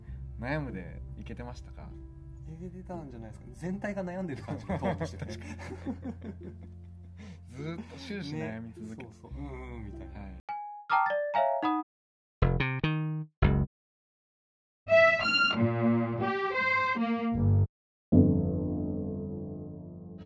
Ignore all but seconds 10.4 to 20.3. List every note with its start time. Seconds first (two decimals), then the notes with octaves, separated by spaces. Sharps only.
10.49 G#5
10.90 G5 A5 A#5 D6 D#6 F6
11.06 D5 A6
11.34 C#5 E5 F5 G#5 A#5
11.63 D#4 F#5 B5 D#6
12.42 F1
12.60 C3
12.84 D#3
13.42 F#1 C#2
14.91 E5
15.25 F6
15.58 A#2
16.23 G4
16.55 C5
16.99 A#3
17.35 G1
18.12 G1 F2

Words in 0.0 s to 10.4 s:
悩むでいけてましたか？え出たんじゃないですかね。全体が悩んでる感じが通ってしてねずーっと終始悩み続けて、ね、そうそう。うんうんみたいな、はい。